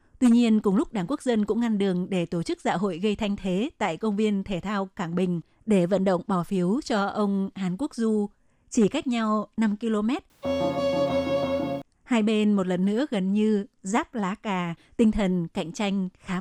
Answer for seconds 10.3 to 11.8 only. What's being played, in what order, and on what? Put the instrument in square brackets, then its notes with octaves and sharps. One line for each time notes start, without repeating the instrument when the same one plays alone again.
[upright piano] F2 [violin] C#5
[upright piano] C#3 F3
[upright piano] F2 [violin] C#5
[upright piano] C#3 F3
[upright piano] F2 [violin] C#5
[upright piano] C#3 F3
F2
C#3 F3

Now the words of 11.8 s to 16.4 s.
hai bên một lần nữa gần như giáp lá cà, tinh thần cạnh tranh khá